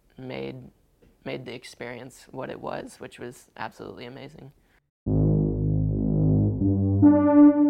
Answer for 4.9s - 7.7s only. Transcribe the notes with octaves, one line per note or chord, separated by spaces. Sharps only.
G#1
G2
D4